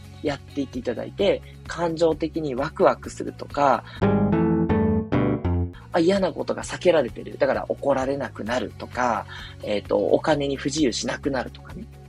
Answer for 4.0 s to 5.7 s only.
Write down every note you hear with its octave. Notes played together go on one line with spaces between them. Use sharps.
G#1 G#2 G3 G#3
F2 E3 A3
E2 G2 A3
D2 G2 B2
F2